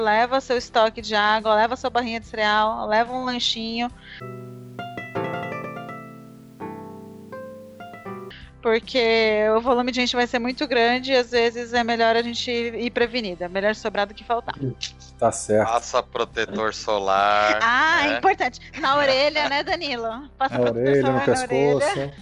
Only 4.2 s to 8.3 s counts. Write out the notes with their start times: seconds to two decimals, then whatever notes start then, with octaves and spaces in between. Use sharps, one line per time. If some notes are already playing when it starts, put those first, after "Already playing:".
Already playing: B2 G3 E5
4.79 F5
4.97 E5
5.15 C3 E3 A3 F5
5.24 E5
5.33 F5
5.43 E5
5.52 D5
5.64 D5
5.76 F5
5.89 E5
6.60 G2 E3 A3
7.32 C5
7.80 F5
7.93 E5
8.05 B2 G3 D5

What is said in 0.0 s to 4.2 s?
Leva seu estoque de água, leva sua barrinha de cereal, leva um lanchinho,